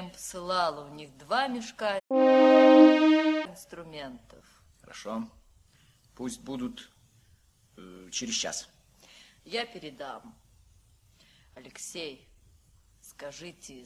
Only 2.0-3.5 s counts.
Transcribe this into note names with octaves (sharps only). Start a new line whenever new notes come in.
C4 D#4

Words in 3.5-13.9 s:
инструментов. Хорошо. Пусть будут э, через час. Я передам. Алексей, скажите,